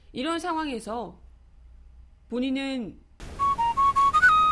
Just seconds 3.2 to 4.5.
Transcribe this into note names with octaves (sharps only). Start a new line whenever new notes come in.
C#6
A#5
C#6
C#6
D#6
F#6
D#6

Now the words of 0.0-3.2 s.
이런 상황에서 본인은